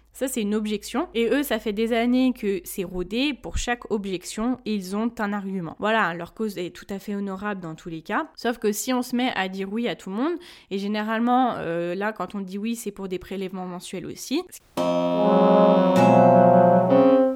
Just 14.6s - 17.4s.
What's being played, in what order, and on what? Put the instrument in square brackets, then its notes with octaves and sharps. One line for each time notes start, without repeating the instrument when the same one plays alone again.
[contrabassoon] F2 [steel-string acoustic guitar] D#5
[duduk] F#3 [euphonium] G#3
[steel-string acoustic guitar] B2 G#3 E5 [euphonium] F3
[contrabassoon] C#3 [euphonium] C4